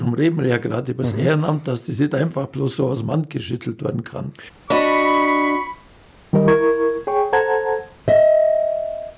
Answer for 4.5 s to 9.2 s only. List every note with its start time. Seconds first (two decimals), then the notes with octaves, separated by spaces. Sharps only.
4.70 D4 F#4 D#5 B5 C#6
6.33 D#3 G3 G4 A#4 D#5
6.48 E4 A#4 C#6 G#6
7.07 G#4 C#5 G5 C#6
7.33 A4 C5 F#5 A5 A#5 G#6
8.08 D#5 E5